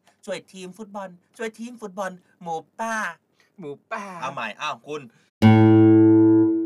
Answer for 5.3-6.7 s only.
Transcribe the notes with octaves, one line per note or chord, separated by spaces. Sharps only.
A2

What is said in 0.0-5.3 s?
ช่วยทีมฟุตบอล ช่วยทีมฟุตบอลหมูป้าหมูป่าเอาใหม่อ้าวคุณ